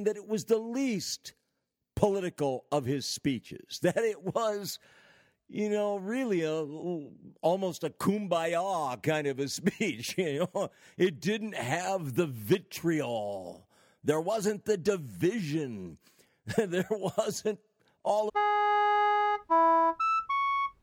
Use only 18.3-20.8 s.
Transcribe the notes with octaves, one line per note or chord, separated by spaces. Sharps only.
G#4
E4
E6
C#6